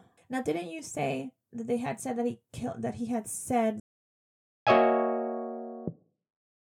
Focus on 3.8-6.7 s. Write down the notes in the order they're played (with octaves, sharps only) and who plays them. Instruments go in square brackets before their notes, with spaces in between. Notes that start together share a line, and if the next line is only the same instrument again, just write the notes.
[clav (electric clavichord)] A#3 F#4 C#5 D#5 E5 G#5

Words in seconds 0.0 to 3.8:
now didn't you say that they had said that he killed that he had said